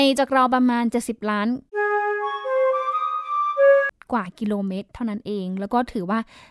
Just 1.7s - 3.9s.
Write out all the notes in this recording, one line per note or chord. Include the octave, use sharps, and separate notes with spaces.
G#4
C#6
C5
D6
D#6
D6
C#5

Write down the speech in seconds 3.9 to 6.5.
กว่ากิโลเมตร เท่านั้นเอง แล้วก็ถือว่า